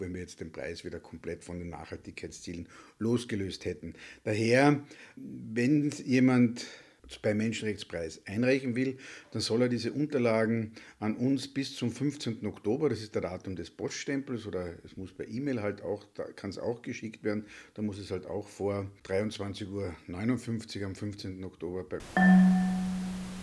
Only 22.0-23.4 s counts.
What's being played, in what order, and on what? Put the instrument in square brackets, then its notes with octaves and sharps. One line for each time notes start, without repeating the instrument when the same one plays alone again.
[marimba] F#3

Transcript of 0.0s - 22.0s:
wenn wir jetzt den Preis wieder komplett von den Nachhaltigkeitszielen losgelöst hätten. Daher, wenn jemand beim Menschenrechtspreis einreichen will, dann soll er diese Unterlagen an uns bis zum 15. Oktober, das ist der Datum des Poststempels oder es muss per E-Mail halt auch, da kann es auch geschickt werden, da muss es halt auch vor 23.59 Uhr am 15. Oktober bei